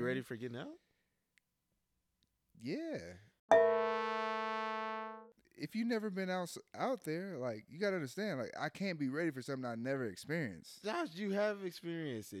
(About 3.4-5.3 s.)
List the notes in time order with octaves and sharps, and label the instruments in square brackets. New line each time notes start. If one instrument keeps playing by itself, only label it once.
[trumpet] A3 [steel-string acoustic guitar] A#4 B4 [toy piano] E5